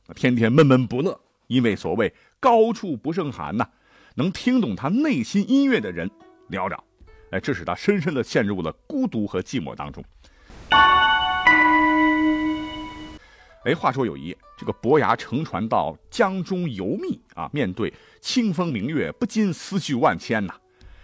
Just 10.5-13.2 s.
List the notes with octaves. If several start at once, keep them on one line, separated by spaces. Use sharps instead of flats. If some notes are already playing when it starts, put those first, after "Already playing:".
F#5 A5 C#6 F#6
D#4 B5 B6